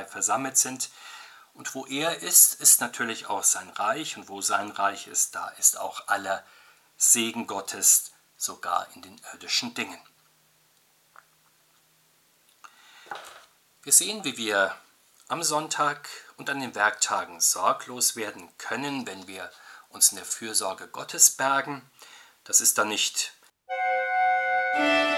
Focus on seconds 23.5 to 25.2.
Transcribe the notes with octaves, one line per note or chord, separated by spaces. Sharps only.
C5 F#5
D4 D5 E5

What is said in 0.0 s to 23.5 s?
versammelt sind. Und wo er ist, ist natürlich auch sein Reich. Und wo sein Reich ist, da ist auch aller Segen Gottes sogar in den irdischen Dingen. Wir sehen, wie wir am Sonntag und an den Werktagen sorglos werden können, wenn wir uns in der Fürsorge Gottes bergen. Das ist dann nicht